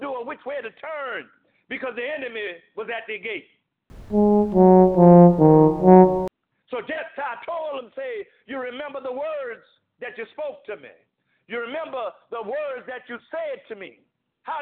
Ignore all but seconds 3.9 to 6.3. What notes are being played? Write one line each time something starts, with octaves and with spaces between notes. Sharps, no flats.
G#3
F#3
F3
D#3
F#3